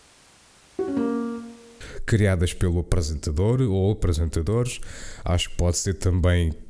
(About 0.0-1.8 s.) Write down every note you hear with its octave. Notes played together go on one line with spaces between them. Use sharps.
F#4
C#4
A#3